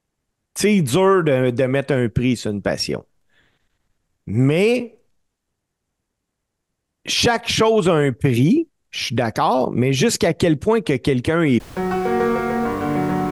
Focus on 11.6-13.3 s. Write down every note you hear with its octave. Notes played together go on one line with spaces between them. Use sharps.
F#3
F#4
A#3
A#3
A#3
A#3
G2
D3
F#3
F#3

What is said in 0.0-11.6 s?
C'est dur de, de mettre un prix sur une passion. Mais chaque chose a un prix, je suis d'accord, mais jusqu'à quel point que quelqu'un est